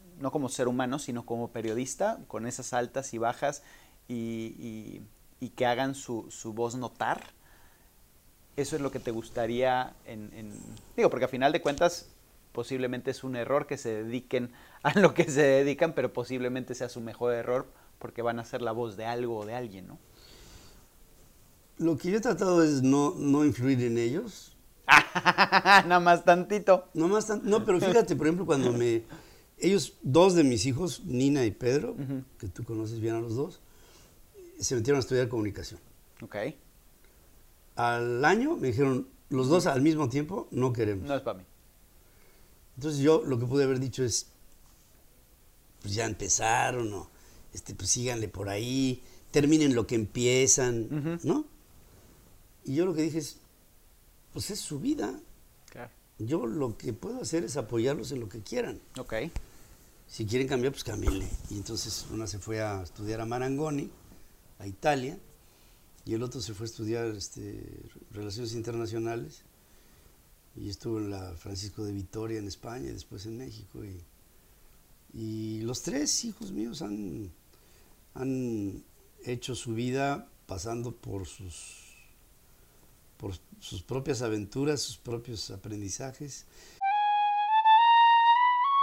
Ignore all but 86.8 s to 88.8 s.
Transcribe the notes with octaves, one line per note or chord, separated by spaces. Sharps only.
G5
G#5
A5
A5
A#5
B5
C#6